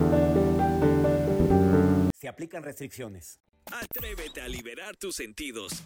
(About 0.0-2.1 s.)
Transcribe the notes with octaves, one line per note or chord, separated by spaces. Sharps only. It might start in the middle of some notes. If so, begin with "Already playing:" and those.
Already playing: E2 D3 G4
D4
G3
G4
D3
D4
G3
E2
F#2 G4
D3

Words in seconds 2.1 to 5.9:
Se aplican restricciones. Atrévete a liberar tus sentidos.